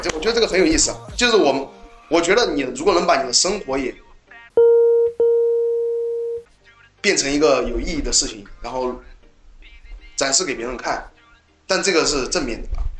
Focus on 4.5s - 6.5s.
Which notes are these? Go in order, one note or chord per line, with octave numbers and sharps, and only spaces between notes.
A#4
A#4